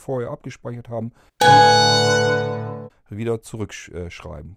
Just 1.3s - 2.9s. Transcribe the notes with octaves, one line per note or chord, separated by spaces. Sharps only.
A2 D3 B4 F#5 G#5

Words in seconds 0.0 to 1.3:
vorher abgespeichert haben,